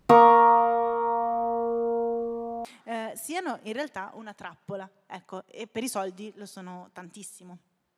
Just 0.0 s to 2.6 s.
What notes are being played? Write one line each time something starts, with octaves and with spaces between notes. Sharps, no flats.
A#3 A#5 C#6 D#6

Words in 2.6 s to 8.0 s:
eh, siano in realtà una trappola, ecco, e per i soldi lo sono tantissimo.